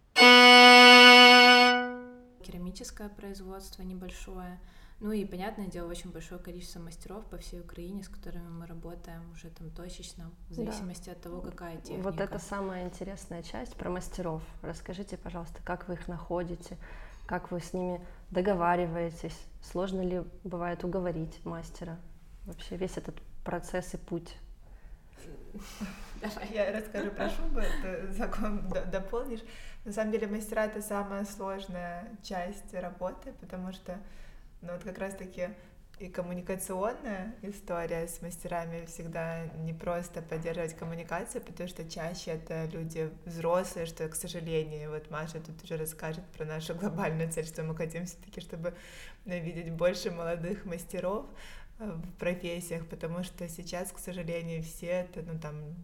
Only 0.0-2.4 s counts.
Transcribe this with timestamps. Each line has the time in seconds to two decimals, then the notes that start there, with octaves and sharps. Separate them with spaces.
0.17 B3 F#5